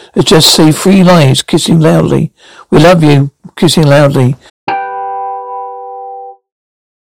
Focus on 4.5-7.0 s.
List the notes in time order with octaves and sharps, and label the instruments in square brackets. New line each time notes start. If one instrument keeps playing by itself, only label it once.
[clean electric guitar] G4 B4 G5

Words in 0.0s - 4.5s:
It's just say three lies, kissing loudly. We love you, kissing loudly.